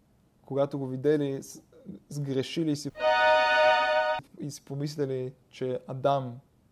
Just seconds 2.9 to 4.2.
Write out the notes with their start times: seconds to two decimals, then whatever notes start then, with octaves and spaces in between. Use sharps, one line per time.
3.01 D#5 F#5 A#5 D#6 F#6 A6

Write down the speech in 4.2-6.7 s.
и си помислили, че Адам